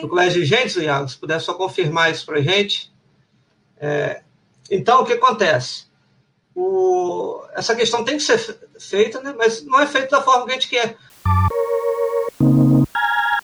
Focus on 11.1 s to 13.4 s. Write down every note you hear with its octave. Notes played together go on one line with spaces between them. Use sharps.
F#2 A5 D6
A#4 C#5
C#3 A#3 C4 D#4
G#5 A#5 F6 G#6